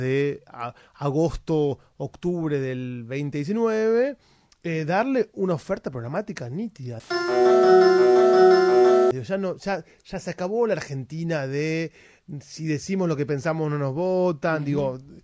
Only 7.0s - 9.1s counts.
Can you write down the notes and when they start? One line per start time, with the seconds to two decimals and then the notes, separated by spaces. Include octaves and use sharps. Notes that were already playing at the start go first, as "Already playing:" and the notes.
7.11 F4
7.28 B2
7.46 A3
7.63 F#3
7.81 F4
7.98 B2
8.16 A3
8.33 F#3
8.51 F4
8.68 B2
8.85 A3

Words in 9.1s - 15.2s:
ya, no, ya, ya se acabó la Argentina de si decimos lo que pensamos no nos votan, digo,